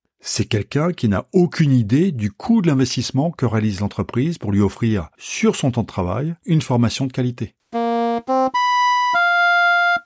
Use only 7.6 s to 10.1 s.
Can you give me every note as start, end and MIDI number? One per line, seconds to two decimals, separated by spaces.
7.74 8.18 58
8.28 8.47 60
8.54 9.14 83
9.14 9.96 77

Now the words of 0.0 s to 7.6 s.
C'est quelqu'un qui n'a aucune idée du coût de l'investissement que réalise l'entreprise pour lui offrir, sur son temps de travail, une formation de qualité.